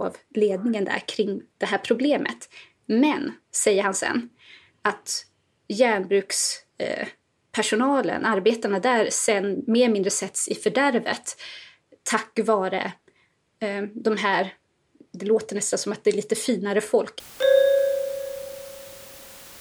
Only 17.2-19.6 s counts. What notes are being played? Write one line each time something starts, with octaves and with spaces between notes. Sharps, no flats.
C5 C#5